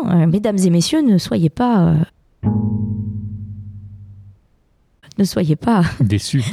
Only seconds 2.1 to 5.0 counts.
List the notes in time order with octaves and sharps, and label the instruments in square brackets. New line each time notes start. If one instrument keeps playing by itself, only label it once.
[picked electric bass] G1 A2 G#3 A#3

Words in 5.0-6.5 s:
ne soyez pas Déçu.